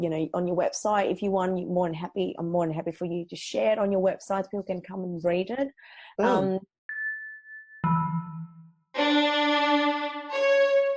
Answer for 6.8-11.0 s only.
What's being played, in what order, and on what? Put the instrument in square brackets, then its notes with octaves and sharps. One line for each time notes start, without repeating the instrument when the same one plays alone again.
[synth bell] A6
E3
[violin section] D4
C#5